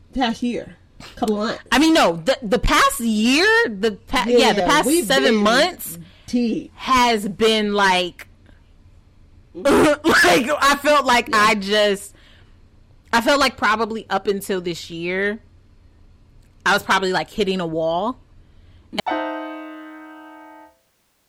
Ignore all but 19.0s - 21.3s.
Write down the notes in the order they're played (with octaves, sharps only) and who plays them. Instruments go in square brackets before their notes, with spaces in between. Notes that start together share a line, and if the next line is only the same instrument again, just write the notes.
[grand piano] D#4 C5 E5 F#5 A5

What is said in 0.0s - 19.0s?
past year, couple months. I mean, no, the the past year, the pa- yeah, yeah, the past seven months tea. has been like, like I felt like yeah. I just, I felt like probably up until this year, I was probably like hitting a wall, mm-hmm.